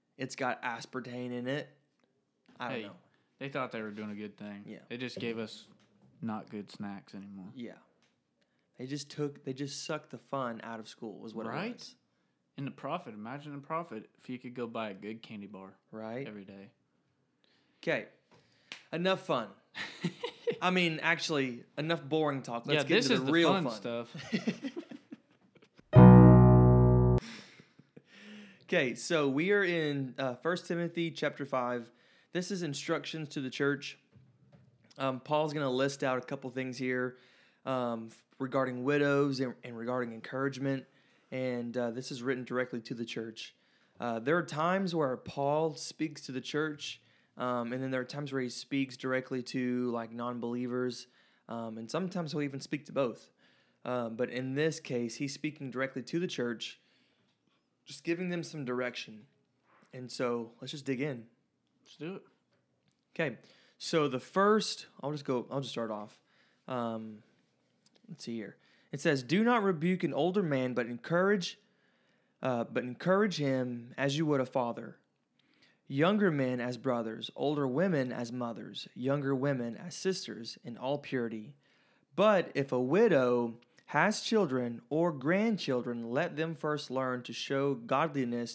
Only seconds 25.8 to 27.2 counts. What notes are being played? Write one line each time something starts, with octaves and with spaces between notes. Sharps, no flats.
B1 B2 D#5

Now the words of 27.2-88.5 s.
Okay, so we are in uh, 1 Timothy chapter 5. This is instructions to the church. Um, Paul's going to list out a couple things here um, regarding widows and, and regarding encouragement. And uh, this is written directly to the church. Uh, there are times where Paul speaks to the church, um, and then there are times where he speaks directly to like non believers. Um, and sometimes he'll even speak to both. Um, but in this case, he's speaking directly to the church just giving them some direction. And so let's just dig in. Let's do it. Okay. So the first, I'll just go, I'll just start off. Um, let's see here. It says, Do not rebuke an older man, but encourage, uh, but encourage him as you would a father. Younger men as brothers, older women as mothers, younger women as sisters, in all purity. But if a widow has children or grandchildren, let them first learn to show godliness